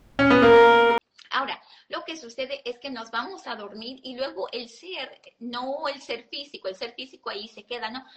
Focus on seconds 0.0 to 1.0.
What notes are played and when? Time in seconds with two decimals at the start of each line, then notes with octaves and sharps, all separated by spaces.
0.19 C#4
0.30 B3
0.42 A#3 A#4